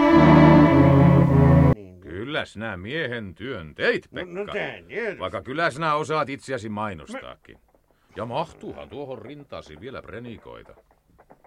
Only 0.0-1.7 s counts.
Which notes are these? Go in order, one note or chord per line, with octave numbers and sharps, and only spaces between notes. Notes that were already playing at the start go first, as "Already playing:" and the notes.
Already playing: D4 E4
D#2 D#3 F#3
F2 C#3 F3
E2 C#3 E3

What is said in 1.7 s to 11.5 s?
niin. Kyllä sinä miehen työn teit, No, Pekka. no tein tietysti. Vaikka kyllä sinä osaat itseäsi mainostaakin. Ja mahtuuhan tuohon rintaasi vielä prenikoita.